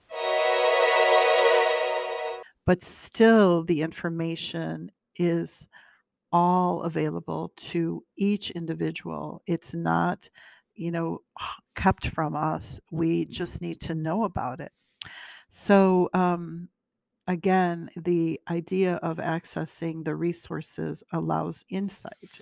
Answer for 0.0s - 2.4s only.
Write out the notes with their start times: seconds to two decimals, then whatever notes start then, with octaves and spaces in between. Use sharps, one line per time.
0.13 F#4 A#4 B4 C#5 D#5 E5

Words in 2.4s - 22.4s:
but still the information is all available to each individual it's not you know kept from us we just need to know about it so um, again, the idea of accessing the resources allows insight.